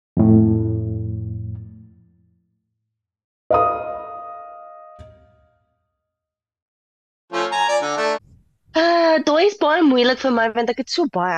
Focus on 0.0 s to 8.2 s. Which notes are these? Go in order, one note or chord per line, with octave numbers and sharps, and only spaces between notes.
F2 A2
D#5 F5 D#6
F3 A3 C#4
G#5 A#5
D5
D3
A3 D4